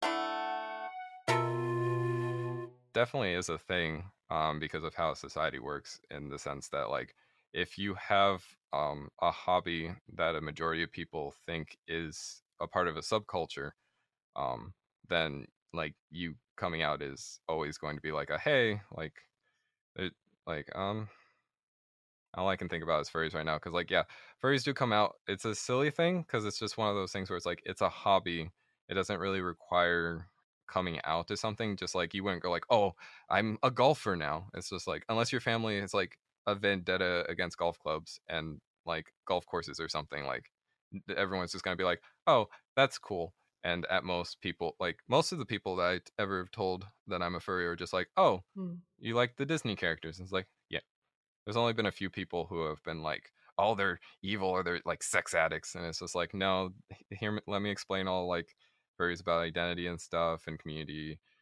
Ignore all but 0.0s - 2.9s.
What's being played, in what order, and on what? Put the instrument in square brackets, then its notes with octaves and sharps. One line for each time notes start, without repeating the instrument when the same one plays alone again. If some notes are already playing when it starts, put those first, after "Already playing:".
[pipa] A3 D4 E4 [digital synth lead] F#5
[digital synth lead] B2 [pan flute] F4 [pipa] A4 A#4 E5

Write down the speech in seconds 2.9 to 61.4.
definitely is a thing um, because of how society works in the sense that, like, if you have um, a hobby that a majority of people think is a part of a subculture, um, then like you coming out is always going to be like a hey, like it, like um all I can think about is furries right now because, like, yeah, furries do come out. It's a silly thing because it's just one of those things where it's like it's a hobby. It doesn't really require coming out to something. Just like you wouldn't go like, oh, I'm a golfer now. It's just like unless your family is like a vendetta against golf clubs and like golf courses or something, like everyone's just gonna be like, oh, that's cool. And at most people, like most of the people that I ever have told that I'm a furry are just like, oh, Hmm. you like the Disney characters? And it's like, yeah. There's only been a few people who have been like, oh, they're evil or they're like sex addicts, and it's just like, no, here, let me explain all like furries about identity and stuff and community